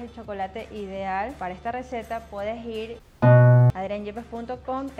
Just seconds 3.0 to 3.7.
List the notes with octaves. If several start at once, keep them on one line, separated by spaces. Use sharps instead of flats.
B2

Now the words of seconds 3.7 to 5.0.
a adrianyepes.com